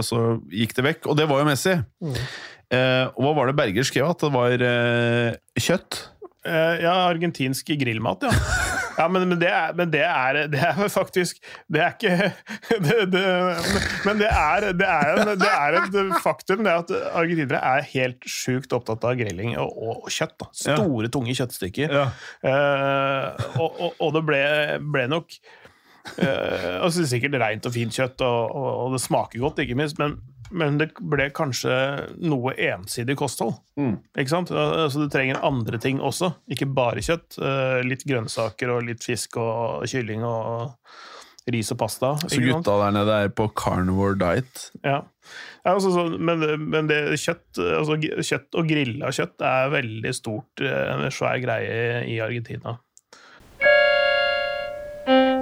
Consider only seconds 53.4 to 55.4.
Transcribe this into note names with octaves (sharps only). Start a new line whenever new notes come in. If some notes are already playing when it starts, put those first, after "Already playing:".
C#5 D5 F5 G#6 C#7
C4